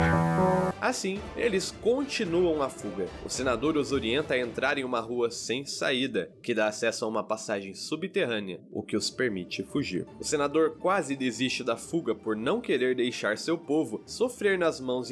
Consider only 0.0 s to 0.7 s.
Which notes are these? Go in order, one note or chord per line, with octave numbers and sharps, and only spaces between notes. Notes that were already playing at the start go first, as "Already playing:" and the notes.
Already playing: E2
E2
F#3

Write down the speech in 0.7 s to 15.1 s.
Assim, eles continuam a fuga. O senador os orienta a entrar em uma rua sem saída, que dá acesso a uma passagem subterrânea, o que os permite fugir. O senador quase desiste da fuga por não querer deixar seu povo sofrer nas mãos